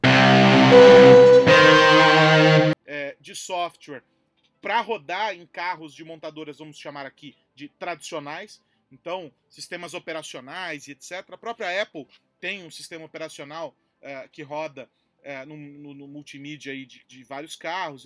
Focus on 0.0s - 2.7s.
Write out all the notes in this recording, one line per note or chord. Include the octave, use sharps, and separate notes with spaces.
C2 C3
B4
D#3 C5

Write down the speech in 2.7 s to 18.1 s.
é, de software para rodar em carros de montadoras, vamos chamar aqui, de tradicionais. Então, sistemas operacionais e etc. A própria Apple tem um sistema operacional que roda é, no, no, no, multimídia aí de, de vários carros